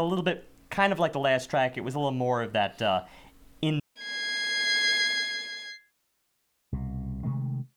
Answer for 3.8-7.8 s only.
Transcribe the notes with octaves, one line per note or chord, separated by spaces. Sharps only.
G#6 C7
C2 B2
C3 D#3 G#3 A3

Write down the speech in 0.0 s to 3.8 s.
little bit kind of like the last track. It was a little more of that uh, in